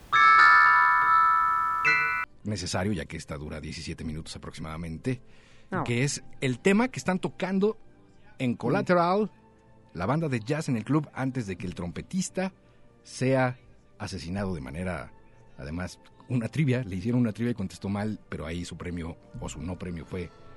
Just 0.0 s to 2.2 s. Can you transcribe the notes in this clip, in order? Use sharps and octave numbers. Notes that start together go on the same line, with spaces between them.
D6 E6 G#6 A6 C#7
B5 D#6 F6 F#6 A6
B5
E6
F#6 B6 C7 D7 E7